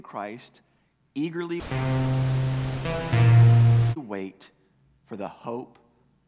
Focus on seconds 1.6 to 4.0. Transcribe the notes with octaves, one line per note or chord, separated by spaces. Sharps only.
C3
E3
A#2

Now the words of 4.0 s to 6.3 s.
wait for the hope